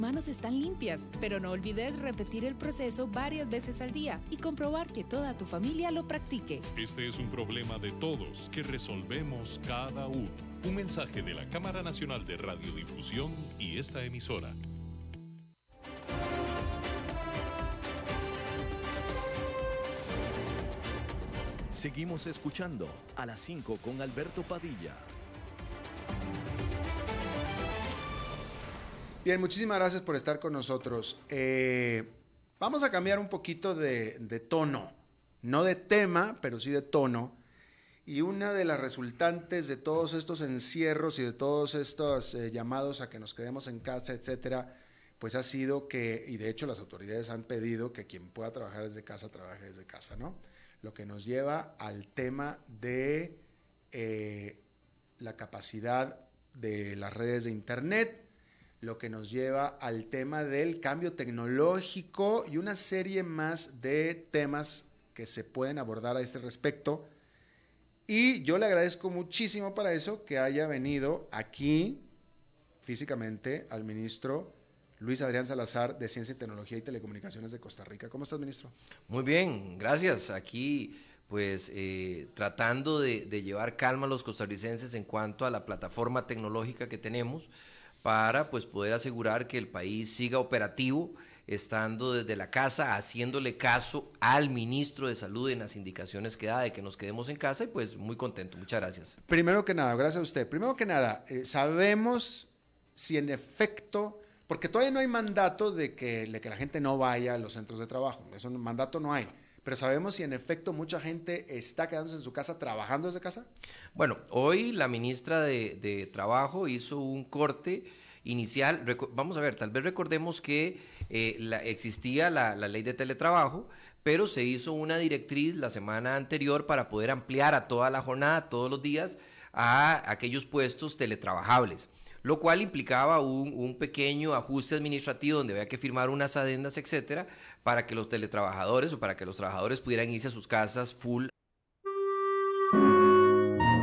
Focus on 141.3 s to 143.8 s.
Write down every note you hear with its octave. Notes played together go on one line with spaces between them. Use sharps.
G4
G#3 A#3 C#4 F#4
G#2
E2 A#2 A#5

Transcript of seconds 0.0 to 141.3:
manos están limpias. Pero no olvides repetir el proceso varias veces al día y comprobar que toda tu familia lo practique. Este es un problema de todos que resolvemos cada uno. Un mensaje de la Cámara Nacional de Radiodifusión y esta emisora. Seguimos escuchando a las 5 con Alberto Padilla. Bien, muchísimas gracias por estar con nosotros. Eh, vamos a cambiar un poquito de, tono, no de tema, pero sí de tono. Y una de las resultantes de todos estos encierros y de todos estos eh, llamados a que nos quedemos en casa, etcétera, pues ha sido que, y de hecho las autoridades han pedido que quien pueda trabajar desde casa, trabaje desde casa, ¿no? Lo que nos lleva al tema de eh, la capacidad de las redes de Internet, lo que nos lleva al tema del cambio tecnológico y una serie más de temas que se pueden abordar a este respecto y yo le agradezco muchísimo para eso que haya venido aquí físicamente al ministro Luis Adrián Salazar de Ciencia y Tecnología y Telecomunicaciones de Costa Rica. ¿Cómo estás, ministro? Muy bien, gracias. Aquí, pues, eh, tratando de, de, llevar calma a los costarricenses en cuanto a la plataforma tecnológica que tenemos para, pues, poder asegurar que el país siga operativo estando desde la casa, haciéndole caso al ministro de Salud en las indicaciones que da de que nos quedemos en casa y pues muy contento. Muchas gracias. Primero que nada, gracias a usted. Primero que nada, eh, sabemos si en efecto, porque todavía no hay mandato de que, de que la gente no vaya a los centros de trabajo, eso mandato no hay. Pero sabemos si en efecto mucha gente está quedándose en su casa trabajando desde casa. Bueno, hoy la ministra de, Trabajo hizo un corte inicial, vamos a ver, tal vez recordemos que eh, existía la ley de teletrabajo, pero se hizo una directriz la semana anterior para poder ampliar a toda la jornada, todos los días, a aquellos puestos teletrabajables lo cual implicaba un, un, pequeño ajuste administrativo donde había que firmar unas adendas, etcétera, para que los teletrabajadores o para que los trabajadores pudieran irse a sus casas full